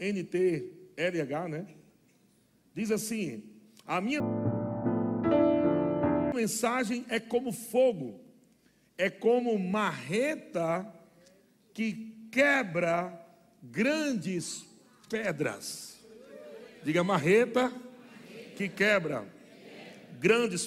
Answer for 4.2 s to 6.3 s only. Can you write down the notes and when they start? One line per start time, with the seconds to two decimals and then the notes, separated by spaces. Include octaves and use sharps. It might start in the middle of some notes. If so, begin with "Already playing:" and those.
Already playing: A2 F3 B3 D4
4.45 B1
4.84 A2 F3 B3
5.24 E2 E4
5.31 D4
5.38 E4
5.63 D3 F3
6.03 E2 D4